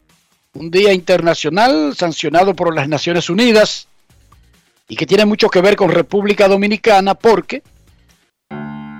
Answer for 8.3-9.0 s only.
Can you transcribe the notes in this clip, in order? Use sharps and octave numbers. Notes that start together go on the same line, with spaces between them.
D2